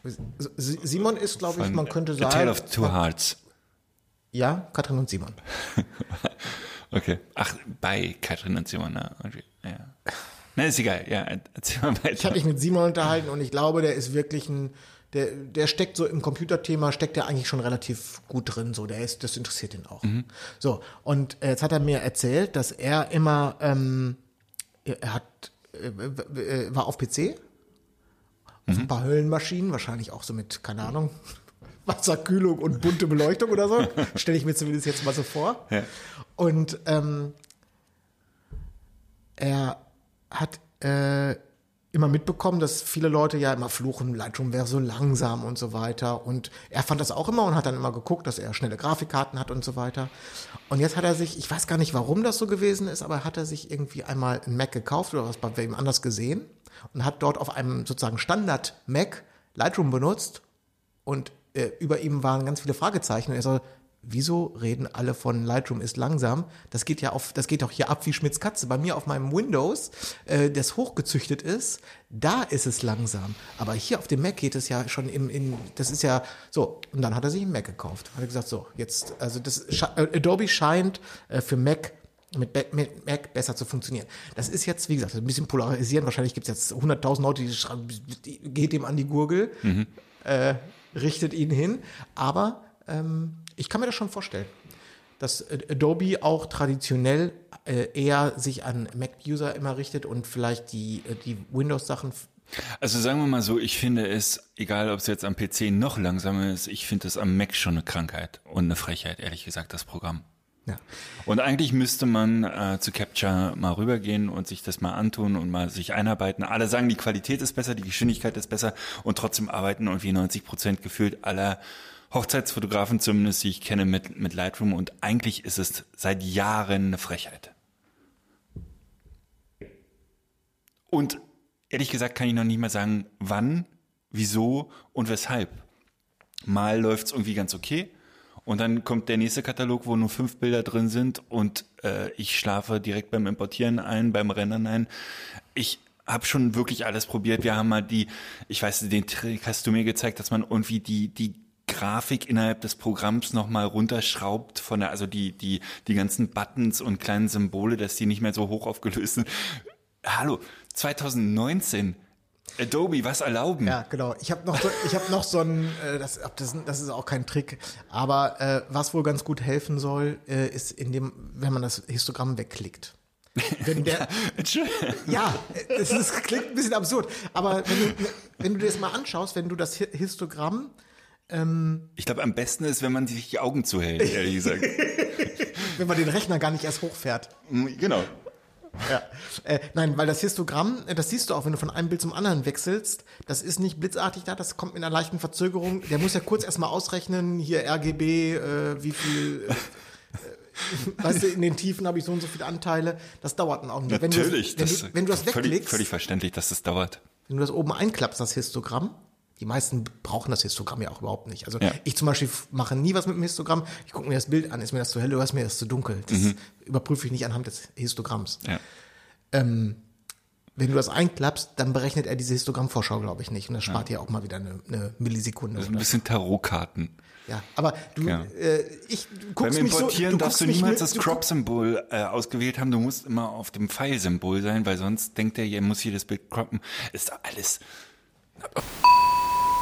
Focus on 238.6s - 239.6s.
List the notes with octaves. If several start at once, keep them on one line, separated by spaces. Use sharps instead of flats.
B5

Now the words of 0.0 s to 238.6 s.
Simon ist, glaube ich, man könnte A sagen. Tale of Two Hearts. Ja, Katrin und Simon. Okay. Ach, bei Katrin und Simon, na, okay. ja. Na, ist egal, ja, erzähl mal weiter. Ich hatte mich mit Simon unterhalten und ich glaube, der ist wirklich ein, der, der steckt so im Computerthema, steckt der eigentlich schon relativ gut drin, so, der ist, das interessiert ihn auch. So, und jetzt hat er mir erzählt, dass er immer, ähm, er hat, äh, äh, war auf PC, auf ein paar Höllenmaschinen, wahrscheinlich auch so mit, keine Ahnung, Wasserkühlung und bunte Beleuchtung oder so, stelle ich mir zumindest jetzt mal so vor. Ja. Und ähm, er hat äh, immer mitbekommen, dass viele Leute ja immer fluchen, Lightroom wäre so langsam und so weiter. Und er fand das auch immer und hat dann immer geguckt, dass er schnelle Grafikkarten hat und so weiter. Und jetzt hat er sich, ich weiß gar nicht, warum das so gewesen ist, aber hat er sich irgendwie einmal einen Mac gekauft oder was bei wem anders gesehen und hat dort auf einem sozusagen Standard-Mac Lightroom benutzt und äh, über ihm waren ganz viele Fragezeichen und er soll Wieso reden alle von Lightroom ist langsam? Das geht ja auf, das geht auch hier ab wie Schmitz Katze. Bei mir auf meinem Windows, äh, das hochgezüchtet ist, da ist es langsam. Aber hier auf dem Mac geht es ja schon im, in, das ist ja so. Und dann hat er sich einen Mac gekauft. Hat er gesagt, so, jetzt, also das, äh, Adobe scheint äh, für Mac mit, mit Mac besser zu funktionieren. Das ist jetzt, wie gesagt, ein bisschen polarisieren. Wahrscheinlich gibt es jetzt 100.000 Leute, die schreiben, die- geht ihm an die Gurgel, äh, richtet ihn hin. Aber ähm, ich kann mir das schon vorstellen, dass Adobe auch traditionell äh, eher sich an Mac-User immer richtet und vielleicht die, äh, die Windows-Sachen Also sagen wir mal so, ich finde es, egal ob es jetzt am PC noch langsamer ist, ich finde es am Mac schon eine Krankheit und eine Frechheit, ehrlich gesagt, das Programm. Ja. Und eigentlich müsste man äh, zu Capture mal rübergehen und sich das mal antun und mal sich einarbeiten. Alle sagen, die Qualität ist besser, die Geschwindigkeit ist besser und trotzdem arbeiten irgendwie 90 Prozent gefühlt aller Hochzeitsfotografen zumindest, die ich kenne, mit, mit Lightroom. Und eigentlich ist es seit Jahren eine Frechheit. Und ehrlich gesagt kann ich noch nicht mal sagen, wann, wieso und weshalb. Mal läuft's irgendwie ganz okay. Und dann kommt der nächste Katalog, wo nur fünf Bilder drin sind und äh, ich schlafe direkt beim Importieren ein, beim Rendern ein. Ich habe schon wirklich alles probiert. Wir haben mal die, ich weiß, den Trick hast du mir gezeigt, dass man irgendwie die die Grafik innerhalb des Programms nochmal runterschraubt von der, also die die die ganzen Buttons und kleinen Symbole, dass die nicht mehr so hoch aufgelöst sind. Hallo, 2019. Adobe, was erlauben? Ja, genau. Ich habe noch so, ich habe noch so ein, äh, das, das, das ist auch kein Trick, aber äh, was wohl ganz gut helfen soll, äh, ist in dem, wenn man das Histogramm wegklickt. Wenn der, ja, es ist, klingt ein bisschen absurd, aber wenn du, wenn du dir das mal anschaust, wenn du das Hi- Histogramm, Ich glaube, am besten ist, wenn man sich die Augen zuhält, ehrlich gesagt. wenn man den Rechner gar nicht erst hochfährt, genau. Ja. Äh, nein, weil das Histogramm, äh, das siehst du auch, wenn du von einem Bild zum anderen wechselst, das ist nicht blitzartig da, das kommt mit einer leichten Verzögerung. Der muss ja kurz erstmal ausrechnen, hier RGB, äh, wie viel, äh, äh, weißt du, in den Tiefen habe ich so und so viele Anteile. Das dauert einen Augenblick. Wenn Natürlich. Du, wenn, das du, wenn du das völlig, wegklickst, völlig verständlich, dass das dauert. wenn du das oben einklappst, das Histogramm, die meisten brauchen das Histogramm ja auch überhaupt nicht. Also Ja. ich zum Beispiel mache nie was mit dem Histogramm. Ich gucke mir das Bild an, ist mir das zu hell oder ist mir das zu dunkel? Das überprüfe ich nicht anhand des Histogramms. Ja. Ähm, wenn du das einklappst, dann berechnet er diese Histogrammvorschau, glaube ich, nicht. Und das spart dir auch mal wieder eine, eine Millisekunde. Das ist ein bisschen Tarotkarten. Ja, aber du, Ja. äh, ich, du Beim guckst so, Importieren du darfst du niemals mit- das Crop-Symbol äh, ausgewählt haben. Du musst immer auf dem Pfeil-Symbol sein, weil sonst denkt er, er muss hier das Bild croppen. Ist alles. Oh.